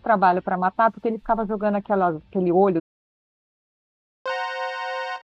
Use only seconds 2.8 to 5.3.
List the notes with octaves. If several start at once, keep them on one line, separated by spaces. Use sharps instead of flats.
C5 F#5 A#5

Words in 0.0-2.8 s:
trabalho para matar, porque ele ficava jogando aquela, aquele olho